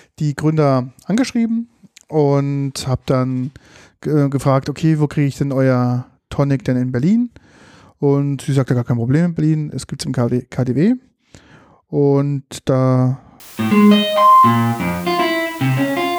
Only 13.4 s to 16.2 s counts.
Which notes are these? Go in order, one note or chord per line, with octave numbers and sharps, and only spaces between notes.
A2
G#3
D#5
C6
A#2
F2
F4
E4
C3
C#4
F4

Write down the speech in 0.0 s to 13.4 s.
die Gründer angeschrieben und habe dann ge- gefragt, okay, wo kriege ich denn euer Tonic denn in Berlin? Und sie sagte, gar kein Problem in Berlin, es gibt es im KD KDW. Und da